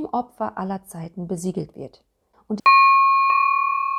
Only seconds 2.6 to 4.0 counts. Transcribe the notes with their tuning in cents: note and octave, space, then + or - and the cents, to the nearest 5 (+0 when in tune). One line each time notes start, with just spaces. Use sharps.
C#6 -30
C#6 +25